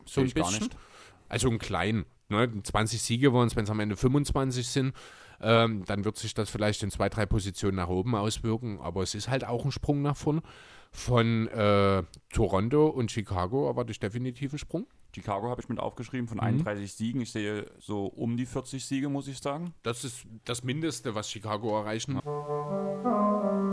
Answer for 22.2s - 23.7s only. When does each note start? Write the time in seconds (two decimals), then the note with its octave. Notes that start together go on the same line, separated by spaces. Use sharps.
22.24 D3
22.47 D3
22.68 G3
23.05 B3
23.12 G#3
23.34 G3